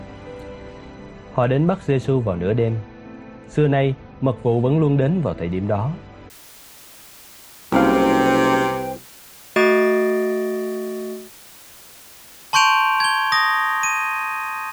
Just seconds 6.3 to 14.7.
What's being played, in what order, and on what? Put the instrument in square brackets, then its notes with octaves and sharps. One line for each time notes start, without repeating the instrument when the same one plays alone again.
[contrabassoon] F#1 [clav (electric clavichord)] C2 F5 [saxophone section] C3 [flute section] B4 C5 G5
[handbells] A3 F#4 D#5 A6 D7
[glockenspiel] A5 C6 C#6 G6 D7 F7
G#6 G7
D#6 A#6
D#7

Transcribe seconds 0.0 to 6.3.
Họ đến bắt Giêsu vào nửa đêm. Xưa nay, mật vụ vẫn luôn đến vào thời điểm đó